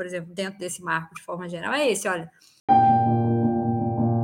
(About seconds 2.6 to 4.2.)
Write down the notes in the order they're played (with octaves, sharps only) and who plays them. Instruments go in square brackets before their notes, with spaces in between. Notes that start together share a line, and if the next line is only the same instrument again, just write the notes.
[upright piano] A#2 G5
A#2
A#2
A#2
A#2
A#2
A#2
A#2